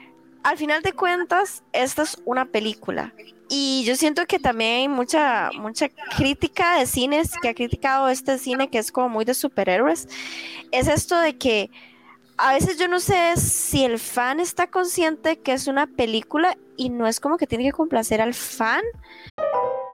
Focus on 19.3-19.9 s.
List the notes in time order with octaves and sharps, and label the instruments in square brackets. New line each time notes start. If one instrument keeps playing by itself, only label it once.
[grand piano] D#5
D5
[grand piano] B4 [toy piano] G5 B5
[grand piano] C5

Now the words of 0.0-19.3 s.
al final de cuentas, esta es una película. Y yo siento que también hay mucha, mucha crítica de cines que ha criticado este cine que es como muy de superhéroes. Es esto de que a veces yo no sé si el fan está consciente que es una película y no es como que tiene que complacer al fan,